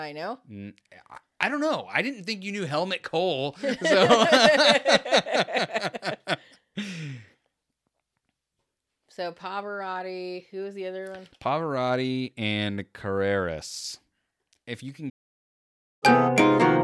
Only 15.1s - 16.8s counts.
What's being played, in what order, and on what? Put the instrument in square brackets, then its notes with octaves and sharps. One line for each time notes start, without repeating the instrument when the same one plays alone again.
[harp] C3 B3 [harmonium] E3 G#4 A4 [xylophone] G#5 G6
[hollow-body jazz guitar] G#3 D#4 [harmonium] F4 [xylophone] D7
[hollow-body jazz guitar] D#3 F3 A#3 [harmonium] F#4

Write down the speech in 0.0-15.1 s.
I know. I- I don't know. I didn't think you knew Helmut Kohl. So So Pavarotti. Who was the other one? Pavarotti and Carreras. If you can